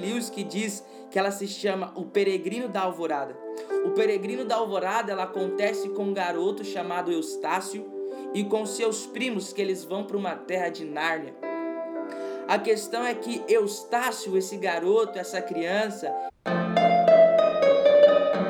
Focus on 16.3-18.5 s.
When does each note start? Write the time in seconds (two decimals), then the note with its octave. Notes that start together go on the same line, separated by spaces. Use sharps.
16.46 F3 A3
16.77 F5
17.08 E5
17.38 D#5
17.62 C#5
17.85 D5
18.03 D5
18.08 D#5
18.33 F#3 A3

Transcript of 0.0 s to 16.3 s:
Lewis que diz que ela se chama O Peregrino da Alvorada. O Peregrino da Alvorada ela acontece com um garoto chamado Eustácio e com seus primos que eles vão para uma terra de Nárnia. A questão é que Eustácio, esse garoto, essa criança,